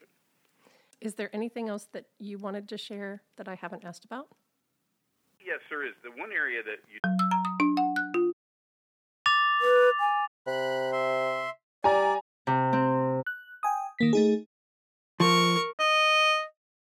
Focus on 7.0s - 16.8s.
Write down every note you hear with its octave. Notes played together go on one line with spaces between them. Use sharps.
F#3
E6
A#5
D#6
D4
F#5
F#6
F4
D6 A6 F7
B4
G#5
C3 B5 F#6
E5 C6
G3 D5 G#5 A#5
C3
C4
F#6
G5 G#5 D#6
D#3 A#3 B6
A3 D#4 G#4
F3 A#4 C#6
D#5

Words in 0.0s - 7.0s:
it. Is there anything else that you wanted to share that I haven't asked about? Yes, there is. The one area that you